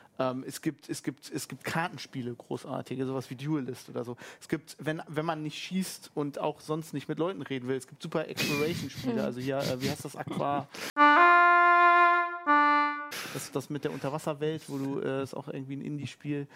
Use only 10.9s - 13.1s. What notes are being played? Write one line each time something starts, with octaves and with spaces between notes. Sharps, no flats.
D4
F4
D4